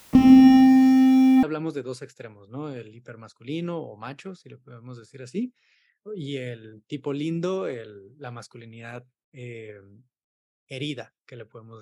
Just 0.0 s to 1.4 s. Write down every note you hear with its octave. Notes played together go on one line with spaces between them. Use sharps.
C4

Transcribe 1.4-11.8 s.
hablamos de dos extremos, ¿no? El hipermasculino o macho, si lo podemos decir así, y el tipo lindo, el, la masculinidad eh, herida, que le podemos